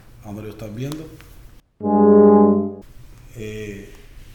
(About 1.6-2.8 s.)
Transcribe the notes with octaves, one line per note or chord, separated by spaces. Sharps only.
G2 G#3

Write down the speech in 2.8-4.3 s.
Eh,